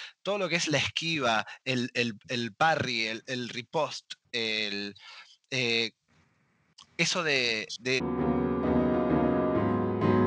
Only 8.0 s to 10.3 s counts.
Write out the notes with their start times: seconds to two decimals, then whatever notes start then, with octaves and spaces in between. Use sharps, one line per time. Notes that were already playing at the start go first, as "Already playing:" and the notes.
Already playing: D#2 C#3 F#3 B3 F4
8.18 D#2 C#3 F#3 B3
8.63 D#2 C#3 F#3 B3 D#4
8.79 D#4
8.94 F4
9.10 D#2 C#3 F#3 B3 D#4
9.17 F4
9.24 D#4
9.55 G#2 F#3 B3 F4
10.01 G#2 F#3 B3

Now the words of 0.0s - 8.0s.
Todo lo que es la esquiva, el, parry, el, el, ripost, el, eh, eso de,